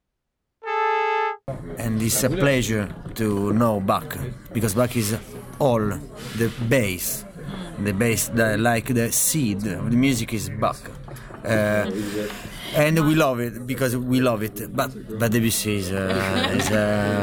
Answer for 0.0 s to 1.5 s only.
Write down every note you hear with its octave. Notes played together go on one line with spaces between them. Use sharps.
G#4 A4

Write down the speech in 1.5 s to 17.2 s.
and it's a pleasure to know Bach because Bach is all the base, the base, the, like the seed the music is Bach. Uh, and we love it because we love it, but but Debussy is, uh, is uh,